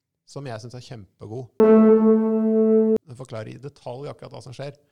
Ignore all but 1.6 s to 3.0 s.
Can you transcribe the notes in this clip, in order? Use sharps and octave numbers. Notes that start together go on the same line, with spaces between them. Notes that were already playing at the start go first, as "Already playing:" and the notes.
Already playing: A3
A3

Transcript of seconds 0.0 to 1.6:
som jeg syns er kjempegod.